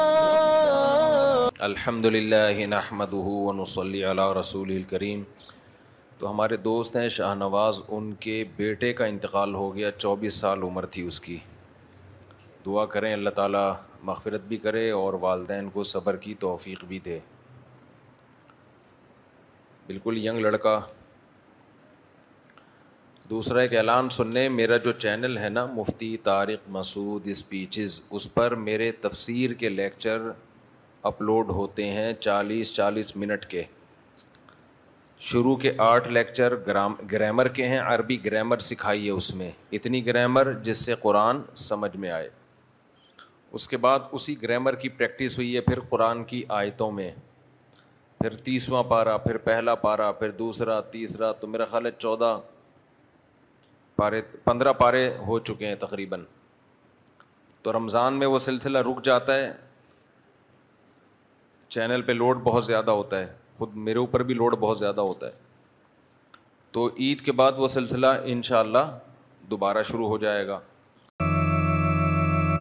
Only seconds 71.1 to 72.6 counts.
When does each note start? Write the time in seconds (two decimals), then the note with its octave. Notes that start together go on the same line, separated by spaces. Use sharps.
71.20 F2 D#3 C#5 E5 D6 E6